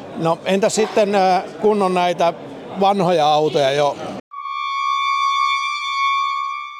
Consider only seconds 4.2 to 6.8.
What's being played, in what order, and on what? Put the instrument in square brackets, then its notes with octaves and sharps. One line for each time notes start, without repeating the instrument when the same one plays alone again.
[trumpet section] C#6 D6